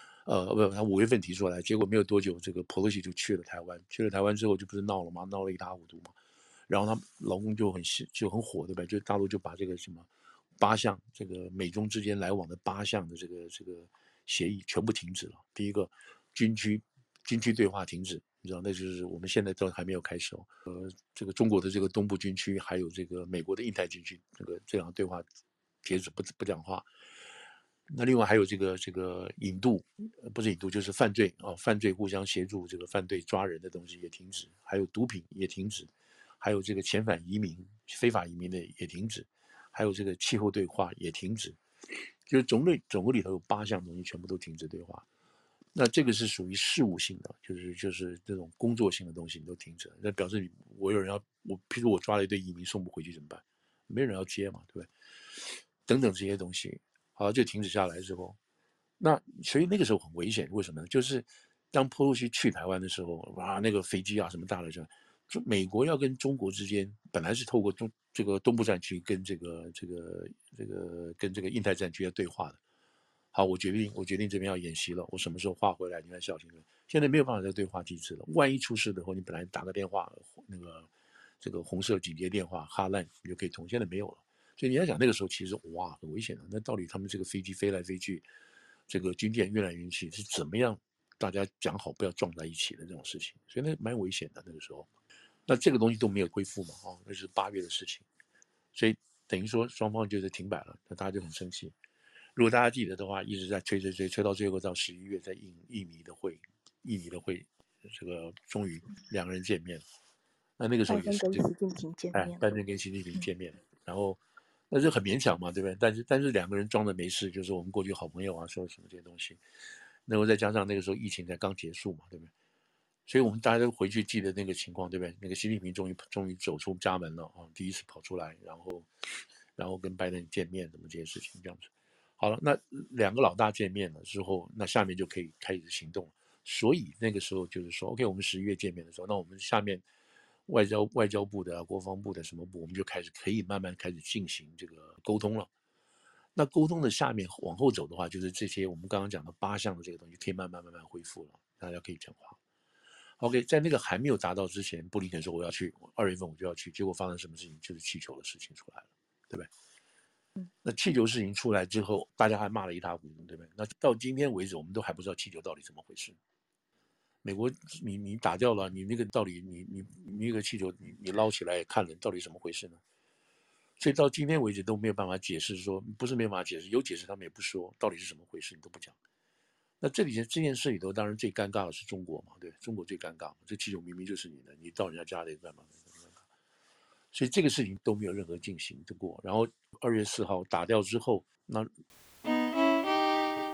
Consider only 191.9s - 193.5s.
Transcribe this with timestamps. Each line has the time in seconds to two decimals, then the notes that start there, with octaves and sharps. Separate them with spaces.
192.25 B3 D#4
192.55 C#4 E4
192.86 D#4 G4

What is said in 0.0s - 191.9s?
呃，不，他五月份提出来，结果没有多久，这个 Pelosi 就去了台湾，去了台湾之后就不是闹了吗？闹了一塌糊涂嘛。然后她老公就很就很火，对吧？就大陆就把这个什么八项这个美中之间来往的八项的这个这个协议全部停止了。第一个军区。军区对话停止，你知道，那就是我们现在都还没有开始哦。呃，这个中国的这个东部军区，还有这个美国的印太军区，这个这两个对话截止不不讲话。那另外还有这个这个引渡，不是引渡就是犯罪啊，犯罪互相协助这个犯罪抓人的东西也停止，还有毒品也停止，还有这个遣返移民、非法移民的也停止，还有这个气候对话也停止，就是总类总共里头有八项东西全部都停止对话。那这个是属于事务性的，就是就是这种工作性的东西，你都停止。那表示我有人要我，譬如我抓了一堆移民送不回去怎么办？没人要接嘛，对不对？等等这些东西，好，就停止下来之后，那所以那个时候很危险，为什么呢？就是当裴洛西去台湾的时候，哇，那个飞机啊什么大的，就就美国要跟中国之间本来是透过中这个东部战区跟这个这个这个跟这个印太战区要对话的。好，我决定，我决定这边要演习了。我什么时候画回来，你要小心了。现在没有办法再对话机制了。万一出事的话，你本来打个电话，那个这个红色警戒电话哈烂，你就可以通。现在没有了。所以你要讲那个时候，其实哇，很危险的。那到底他们这个飞机飞来飞去，这个军舰运来运去是怎么样？大家讲好不要撞在一起的这种事情，所以那蛮危险的那个时候。那这个东西都没有恢复嘛？哦，那是八月的事情，所以等于说双方就是停摆了，那大家就很生气。如果大家记得的话，一直在催催催，催到最后到十一月，在印印尼的会，印尼的会，这个终于两个人见面了。那那个时候也是，跟习近平见面，哎，拜登跟习近平见面，嗯、然后那就很勉强嘛，对不对？但是但是两个人装的没事，就是我们过去好朋友啊，说什么这些东西。然后再加上那个时候疫情才刚结束嘛，对不对？所以我们大家都回去记得那个情况，对不对？那个习近平终于终于走出家门了啊，第一次跑出来，然后然后跟拜登见面，怎么这些事情这样子。好了，那两个老大见面了之后，那下面就可以开始行动了。所以那个时候就是说，OK，我们十一月见面的时候，那我们下面 外交外交部的、国防部的什么部，我们就开始可以慢慢开始进行这个沟通了。那沟通的下面往后走的话，就是这些我们刚刚讲的八项的这个东西可以慢慢慢慢恢复了，大家可以讲话。OK，在那个还没有达到之前，布林肯说我要去，二月份我就要去，结果发生什么事情？就是气球的事情出来了，对不对？那气球事情出来之后，大家还骂了一塌糊涂，对不对？那到今天为止，我们都还不知道气球到底怎么回事。美国，你你打掉了，你那个到底你你你那个气球，你你捞起来看了，到底怎么回事呢？所以到今天为止都没有办法解释，说不是没办法解释，有解释他们也不说，到底是怎么回事，你都不讲。那这里这件事里头，当然最尴尬的是中国嘛，对，中国最尴尬，这气球明明就是你的，你到人家家里干嘛？所以这个事情都没有任何进行的过。然后二月四号打掉之后，那